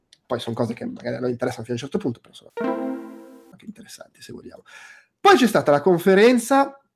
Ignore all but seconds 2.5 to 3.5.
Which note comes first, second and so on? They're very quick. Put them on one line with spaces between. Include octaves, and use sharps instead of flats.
A#4 A3 C4 E4